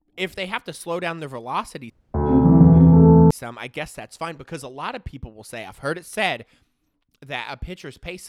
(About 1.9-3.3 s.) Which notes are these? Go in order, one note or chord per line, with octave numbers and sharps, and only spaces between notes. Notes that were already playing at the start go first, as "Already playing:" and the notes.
D2
C3
E3
E2
C3
A3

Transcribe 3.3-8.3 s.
some, I guess that's fine because a lot of people will say, I've heard it said, that a pitcher's pace